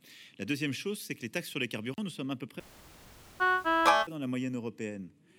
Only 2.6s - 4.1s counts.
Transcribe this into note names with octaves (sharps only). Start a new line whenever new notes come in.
F#4
E4
A3 D5 G#5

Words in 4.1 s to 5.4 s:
dans la moyenne européenne.